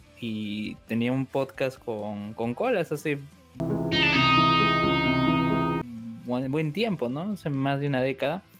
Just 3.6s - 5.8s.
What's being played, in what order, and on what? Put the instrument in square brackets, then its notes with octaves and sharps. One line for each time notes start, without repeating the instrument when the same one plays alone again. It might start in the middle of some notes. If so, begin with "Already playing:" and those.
Already playing: [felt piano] C#2 C3 E3
G#3
[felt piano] C#2 [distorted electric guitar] D#4
[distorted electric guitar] D4
[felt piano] C3 [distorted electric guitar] D#4
[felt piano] E3
G#3
C#2
C3
E3
G#3